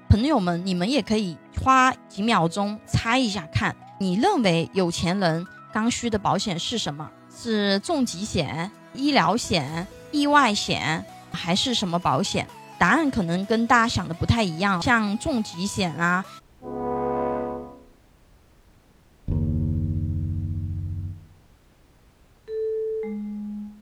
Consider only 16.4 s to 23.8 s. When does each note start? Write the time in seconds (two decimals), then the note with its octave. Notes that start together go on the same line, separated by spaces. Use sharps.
16.63 C#2 B3
19.28 F#1 D#2
22.48 A4
23.03 G#3